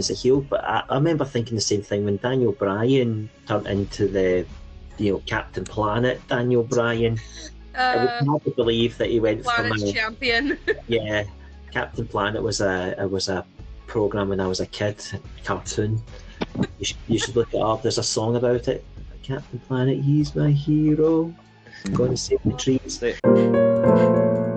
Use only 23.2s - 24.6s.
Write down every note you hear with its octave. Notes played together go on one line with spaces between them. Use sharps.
A#2 G3 A#3 C5
C#5
A#2 F3 A3 C5
B4
C5
C#5